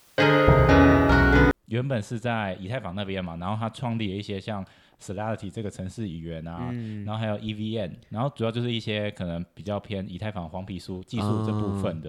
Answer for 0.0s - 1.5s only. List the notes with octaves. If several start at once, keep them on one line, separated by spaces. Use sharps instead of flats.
D3 G#4 A#4 C5 D#5
B1 C3 D#3
E2 B2 E3 C#4 D#5 A#6
B1 F#4 A#4
D3 B3